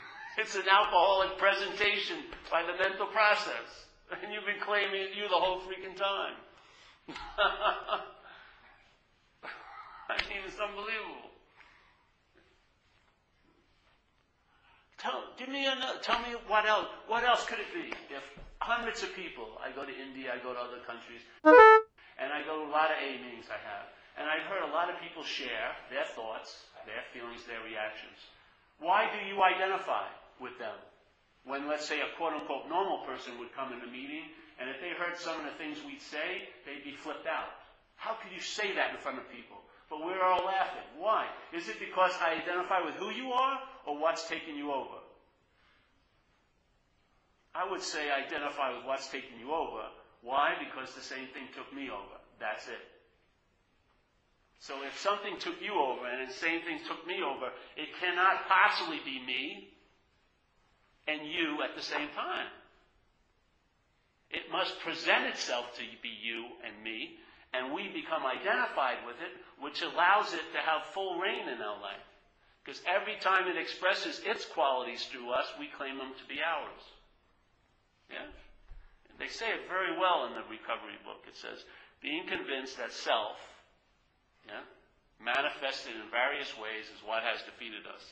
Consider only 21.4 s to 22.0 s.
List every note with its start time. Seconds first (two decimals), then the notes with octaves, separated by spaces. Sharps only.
21.46 D#4
21.52 B4
21.58 A4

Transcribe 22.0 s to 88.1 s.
and I go to a lot of A meetings I have, And I've heard a lot of people share their thoughts, their feelings, their reactions. Why do you identify with them? When, let's say, a quote unquote normal person would come in a meeting, and if they heard some of the things we'd say, they'd be flipped out. How could you say that in front of people? But we're all laughing. Why? Is it because I identify with who you are, or what's taking you over? I would say identify with what's taking you over. Why? Because the same thing took me over. That's it. So if something took you over and the same thing took me over, it cannot possibly be me and you at the same time. It must present itself to be you and me, and we become identified with it, which allows it to have full reign in our life. Because every time it expresses its qualities through us, we claim them to be ours. Yeah? They say it very well in the recovery book. It says, being convinced that self, yeah, manifested in various ways is what has defeated us.